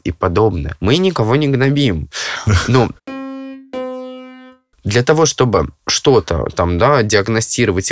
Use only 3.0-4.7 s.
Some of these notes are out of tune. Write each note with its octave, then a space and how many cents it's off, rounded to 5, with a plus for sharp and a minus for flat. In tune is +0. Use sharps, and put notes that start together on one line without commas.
C4 +40
C4 -40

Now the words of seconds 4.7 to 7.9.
для того, чтобы что-то там, да, диагностировать